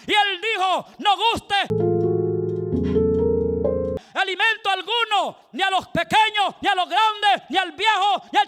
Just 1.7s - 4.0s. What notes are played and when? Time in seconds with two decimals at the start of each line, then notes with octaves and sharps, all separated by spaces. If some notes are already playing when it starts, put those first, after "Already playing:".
Already playing: A2 E3 G#3 G#4 A4
1.80 F4
2.03 F#4
2.72 E2 C#3 F#3 A3 G#4
2.95 A4
3.18 A#4
3.64 C5